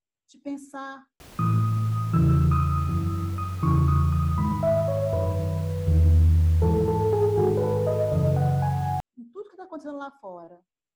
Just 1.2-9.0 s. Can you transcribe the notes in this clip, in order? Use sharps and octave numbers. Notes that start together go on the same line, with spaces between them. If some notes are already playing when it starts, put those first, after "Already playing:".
A2 E3 D#6
E2 C#3 E3 E6
D#6
F#2 E3
D#6
E2 C#3 E3 C#6
D#6
D#6
G#2 D#3 B5
E5
C#5
F#2 D#3 B4
E2 D#3
G#2 E3 A4
A4
G#4
G#2 D#3 F#4
B4
A4
D#5
F#2 C#3 E3 D#5
F#5
G#5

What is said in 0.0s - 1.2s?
de pensar